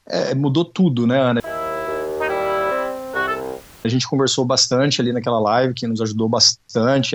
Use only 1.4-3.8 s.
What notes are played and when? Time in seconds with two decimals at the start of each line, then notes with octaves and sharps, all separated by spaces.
1.45 D#2 E4
1.87 D#2
2.21 D#4
2.29 G3 E4
2.72 C4
3.14 C2 F#4
3.28 A4